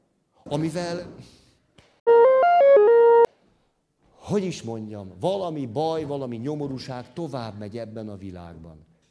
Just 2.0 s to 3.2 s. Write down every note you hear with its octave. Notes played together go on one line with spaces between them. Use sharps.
A#4
C5
F5
C#5
G#4
A#4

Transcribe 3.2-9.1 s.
hogy is mondjam, valami baj, valami nyomorúság tovább megy ebben a világban.